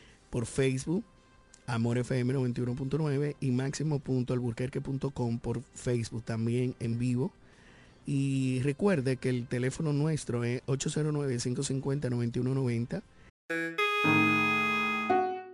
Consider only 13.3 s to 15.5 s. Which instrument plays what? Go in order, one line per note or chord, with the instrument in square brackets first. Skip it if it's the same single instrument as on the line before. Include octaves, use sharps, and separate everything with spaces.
[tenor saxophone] E3
G#4
[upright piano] A2 D#3
F#4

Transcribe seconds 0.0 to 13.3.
por Facebook, Amor FM 91.9 y máximo.alburquerque.com por Facebook también en vivo. Y recuerde que el teléfono nuestro es 809-550-9190